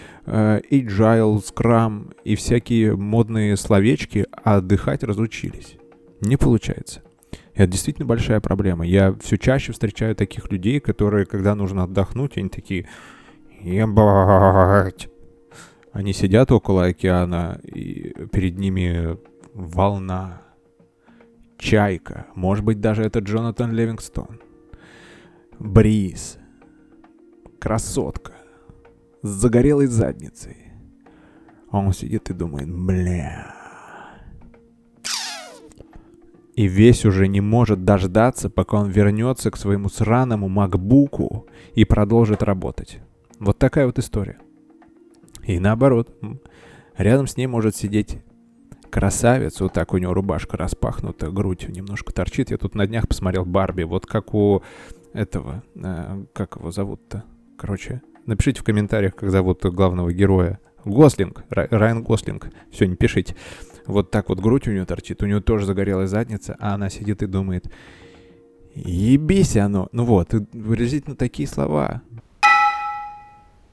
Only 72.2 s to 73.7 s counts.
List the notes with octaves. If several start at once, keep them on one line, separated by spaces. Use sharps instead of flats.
G#5 E6 B6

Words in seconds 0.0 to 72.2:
э, agile, scrum и всякие модные словечки, а отдыхать разучились. Не получается. Это действительно большая проблема. Я все чаще встречаю таких людей, которые, когда нужно отдохнуть, они такие, ебать. Они сидят около океана, и перед ними волна, чайка, может быть, даже это Джонатан Ливингстон, бриз, красотка с загорелой задницей. Он сидит и думает, бля. И весь уже не может дождаться, пока он вернется к своему сраному макбуку и продолжит работать. Вот такая вот история. И наоборот, рядом с ней может сидеть красавец, вот так у него рубашка распахнута, грудь немножко торчит. Я тут на днях посмотрел Барби, вот как у этого, э, как его зовут-то? Короче, напишите в комментариях, как зовут главного героя. Гослинг, Райан Гослинг. Все, не пишите. Вот так вот грудь у нее торчит, у нее тоже загорелая задница, а она сидит и думает, ебись оно. Ну вот, выразительно такие слова,